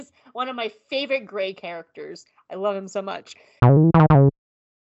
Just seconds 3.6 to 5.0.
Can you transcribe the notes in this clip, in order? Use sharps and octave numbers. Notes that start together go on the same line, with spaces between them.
B2
C#3
D#3
E3
E3
D#3
D#3
C#3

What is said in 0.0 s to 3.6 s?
is one of my favorite gray characters. I love him so much.